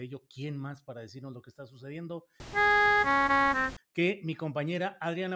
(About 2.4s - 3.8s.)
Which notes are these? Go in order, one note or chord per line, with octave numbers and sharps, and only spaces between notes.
G#4
C#4
C#4
C4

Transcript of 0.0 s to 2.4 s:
ello, ¿quién más para decirnos lo que está sucediendo